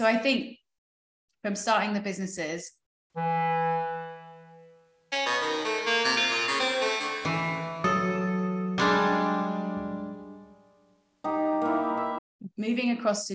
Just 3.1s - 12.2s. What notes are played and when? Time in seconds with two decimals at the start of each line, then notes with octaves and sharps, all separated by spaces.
3.17 E3
5.12 C#4
5.26 B2
5.42 D#3
5.65 A3
5.86 A#3
6.04 C3
6.17 F4
6.31 A#2
6.48 C#3
6.60 C4
6.82 A3
7.00 D3
7.25 E3
7.84 F#3 A4 D#6
8.78 G3 G#3 D4
11.24 D#4 G4
11.62 A#3 E4
11.97 E5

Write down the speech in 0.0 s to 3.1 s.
I think from starting the businesses,